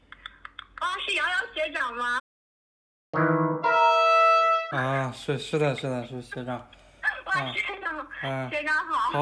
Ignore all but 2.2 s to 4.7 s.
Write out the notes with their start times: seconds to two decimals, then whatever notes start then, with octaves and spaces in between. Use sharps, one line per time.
3.13 D#3 E3
3.64 A#4 E5